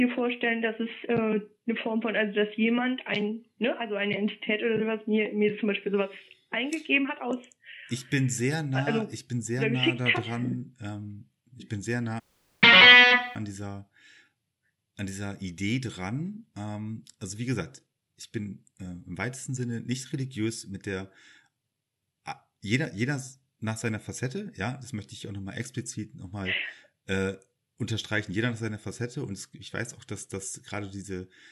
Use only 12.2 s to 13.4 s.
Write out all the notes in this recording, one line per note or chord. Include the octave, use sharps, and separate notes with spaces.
A#3
F#3
B3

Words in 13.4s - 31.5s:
an dieser, an dieser Idee dran. Ähm, also wie gesagt, ich bin äh, im weitesten Sinne nicht religiös mit der jeder jeder nach seiner Facette, ja, das möchte ich auch nochmal explizit nochmal äh, unterstreichen, jeder nach seiner Facette und ich weiß auch, dass dass gerade diese